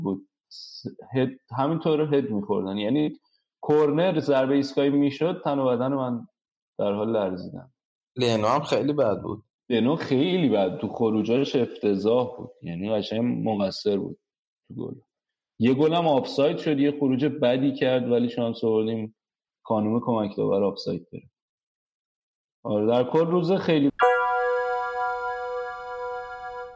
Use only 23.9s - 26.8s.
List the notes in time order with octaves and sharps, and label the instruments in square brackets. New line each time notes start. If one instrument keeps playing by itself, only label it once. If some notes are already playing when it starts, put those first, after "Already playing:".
[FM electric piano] B4 F#5 B5 D6 F6 G#6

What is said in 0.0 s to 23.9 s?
بود. هد همینطور هد میخوردن. یعنی کورنر ضربه ایستگاهی می‌شد تن و بدن من در حال لرزیدن. لینو هم خیلی بد بود. دنو خیلی بد. تو خروجاش افتضاح بود. یعنی قشنگ مقصر بود تو گل. یه گلم آفساید شد. یه خروج بدی کرد ولی شانس آوردیم خانم کمک داور آفساید گرفت آره در کل روز خیلی